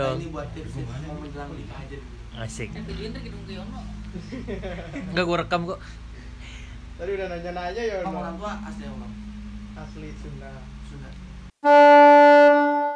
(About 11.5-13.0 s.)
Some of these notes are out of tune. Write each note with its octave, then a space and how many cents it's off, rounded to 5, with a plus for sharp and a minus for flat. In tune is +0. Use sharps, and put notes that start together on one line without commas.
D4 -15